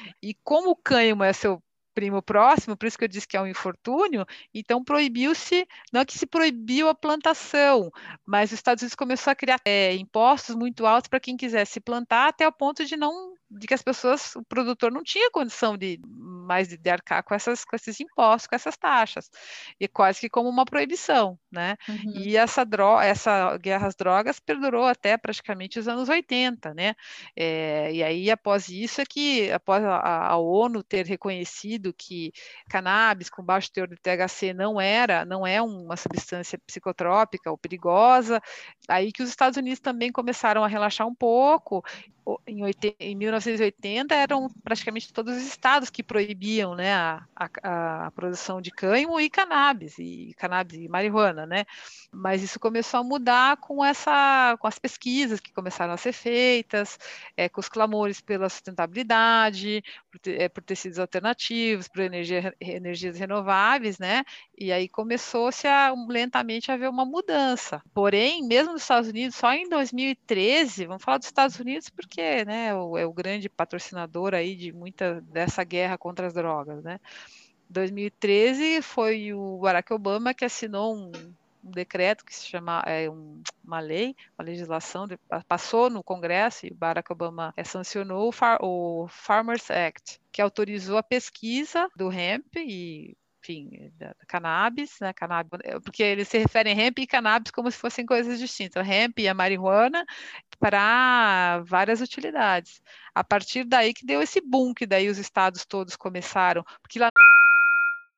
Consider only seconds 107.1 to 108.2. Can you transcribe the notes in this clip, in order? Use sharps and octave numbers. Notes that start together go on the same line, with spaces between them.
F6 D7 D#7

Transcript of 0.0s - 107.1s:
E como o cânhamo é seu primo próximo, por isso que eu disse que é um infortúnio, então proibiu-se, não é que se proibiu a plantação, mas os Estados Unidos começou a criar é, impostos muito altos para quem quisesse plantar, até o ponto de não de que as pessoas, o produtor não tinha condição de mais de, de arcar com, essas, com esses impostos, com essas taxas, e quase que como uma proibição, né? Uhum. E essa, dro essa guerra às drogas perdurou até praticamente os anos 80, né? É, e aí, após isso, é que, após a, a, ONU ter reconhecido que cannabis com baixo teor de THC não era, não é uma substância psicotrópica ou perigosa, aí que os Estados Unidos também começaram a relaxar um pouco, em, 80, em 1980 eram praticamente todos os estados que proibiam né, a, a, a, produção de cânhamo e cannabis, e cannabis e marihuana, né? Mas isso começou a mudar com essa, com as pesquisas que começaram a ser feitas, é, com os clamores pela sustentabilidade, por, é, por tecidos alternativos, por energia, energias renováveis, né? E aí começou-se lentamente a haver uma mudança. Porém, mesmo nos Estados Unidos, só em 2013, vamos falar dos Estados Unidos porque, né, é o, é o grande patrocinador aí de muita dessa guerra contra as drogas, né? 2013 foi o Barack Obama que assinou um, um decreto que se chama é, um, uma lei, uma legislação, de, passou no Congresso e Barack Obama é, sancionou o, Far, o Farmers Act, que autorizou a pesquisa do hemp e enfim, da cannabis, né, cannabis, porque eles se referem hemp e cannabis como se fossem coisas distintas. hemp e a marihuana para várias utilidades. A partir daí que deu esse boom, que daí os estados todos começaram, porque lá